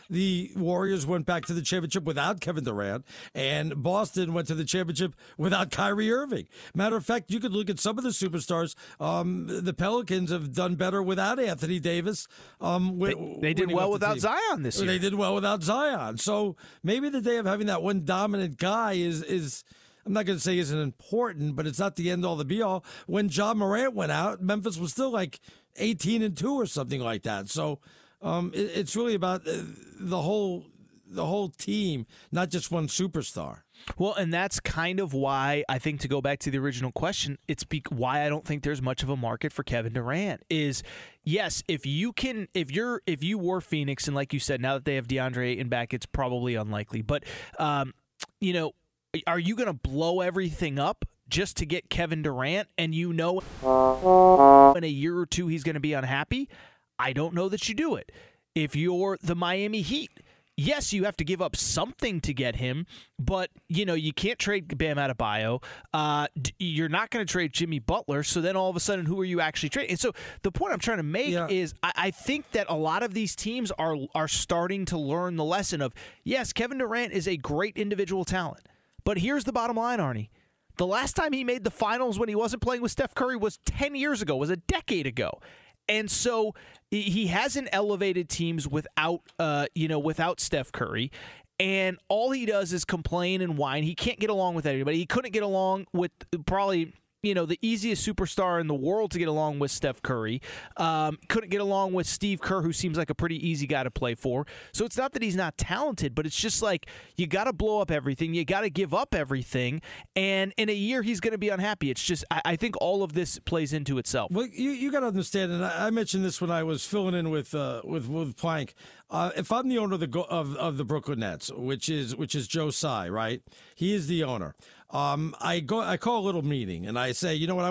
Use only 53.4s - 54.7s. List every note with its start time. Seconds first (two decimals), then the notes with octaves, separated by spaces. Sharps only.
53.64 C3
54.04 F#3
54.37 C#3